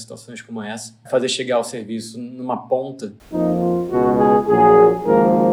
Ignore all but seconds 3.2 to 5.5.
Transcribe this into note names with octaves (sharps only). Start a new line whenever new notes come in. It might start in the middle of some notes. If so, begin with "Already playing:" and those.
F2 F3 A#3 D#4
F4
C#2 B2 G#3 F#4
G#4
A#1 A#2 F#3 G#4
G#1 G#2 F3 A#3 A#4